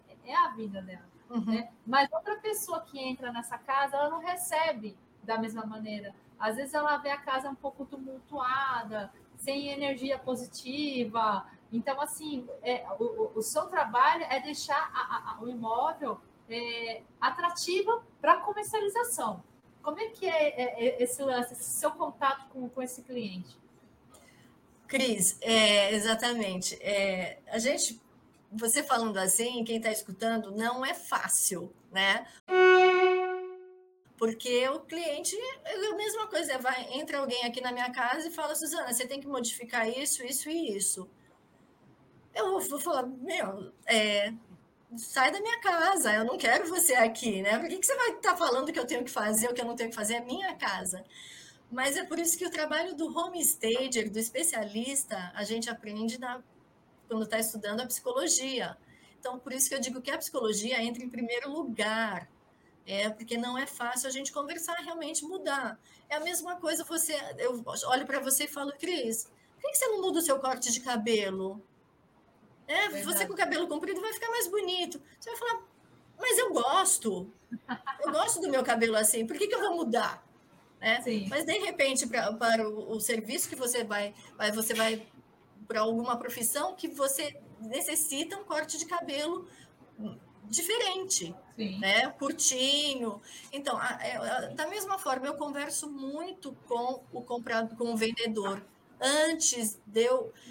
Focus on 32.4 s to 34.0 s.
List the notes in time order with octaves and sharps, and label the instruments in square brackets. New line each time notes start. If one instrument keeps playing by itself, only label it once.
[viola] F#4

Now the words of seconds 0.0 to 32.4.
é, a vida dela. Uhum. Né? Mas outra pessoa que entra nessa casa, ela não recebe da mesma maneira. Às vezes ela vê a casa um pouco tumultuada, sem energia positiva. Então, assim, é, o, o, seu trabalho é deixar a, a, o imóvel é, atrativo para comercialização. Como é que é, é, é esse lance, esse seu contato com, com esse cliente? Cris, é, exatamente. A gente, você falando assim, quem está escutando, não é fácil, né?